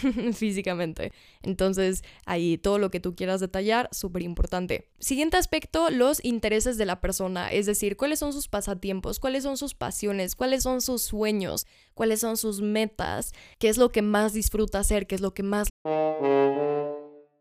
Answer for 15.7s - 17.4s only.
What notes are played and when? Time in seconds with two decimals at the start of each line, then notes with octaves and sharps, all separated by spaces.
15.85 D#3
16.20 C#3
16.55 D3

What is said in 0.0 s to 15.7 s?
físicamente. Entonces, ahí todo lo que tú quieras detallar, súper importante. Siguiente aspecto, los intereses de la persona. Es decir, cuáles son sus pasatiempos, cuáles son sus pasiones, cuáles son sus sueños, cuáles son sus metas, qué es lo que más disfruta hacer, qué es lo que más